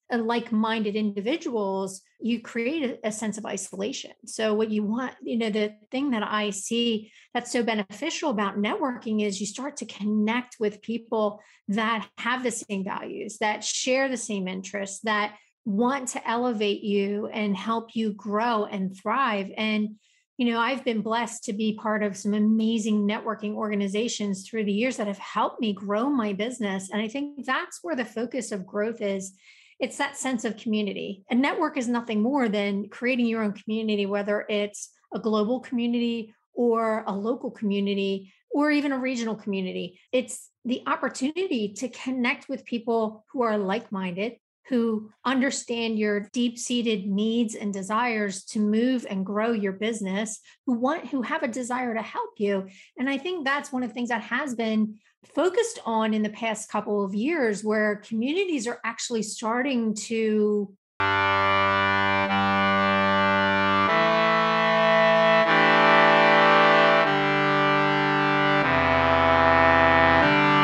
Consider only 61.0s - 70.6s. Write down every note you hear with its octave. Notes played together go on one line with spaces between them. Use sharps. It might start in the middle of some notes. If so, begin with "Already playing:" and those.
Already playing: G2 G3 D4
G2 G3 D4
E3 A3 E4
E3 A3 D4 G4
D3 G3 D4 G4
E2 C3 E3
D3 G3 D4 G4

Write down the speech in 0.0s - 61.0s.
uh, like-minded individuals you create a, a, sense of isolation. So what you want you know the thing that i see that's so beneficial about networking is you start to connect with people that have the same values that share the same interests that want to elevate you and help you grow and thrive. And you know, I've been blessed to be part of some amazing networking organizations through the years that have helped me grow my business. And I think that's where the focus of growth is. It's that sense of community. A network is nothing more than creating your own community, whether it's a global community or a local community or even a regional community. It's the opportunity to connect with people who are like minded, who understand your deep-seated needs and desires to move and grow your business who want who have a desire to help you and i think that's one of the things that has been focused on in the past couple of years where communities are actually starting to